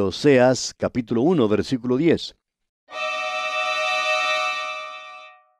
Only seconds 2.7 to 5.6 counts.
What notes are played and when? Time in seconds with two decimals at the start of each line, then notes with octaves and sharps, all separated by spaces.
2.92 D#5 F#5 D6 E6